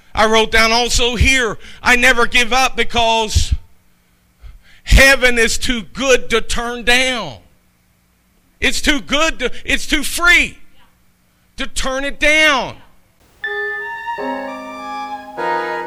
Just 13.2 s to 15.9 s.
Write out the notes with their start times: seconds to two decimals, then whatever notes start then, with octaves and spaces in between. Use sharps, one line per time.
13.44 G#4 A6
13.82 A#5
14.18 G#3 C4 C#5
14.48 D6
14.80 G#5
15.37 F3 D#4 A#4 B4 G#5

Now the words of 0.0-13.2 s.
I wrote down also here, I never give up because heaven is too good to turn down. It's too good to, it's too free to turn it down.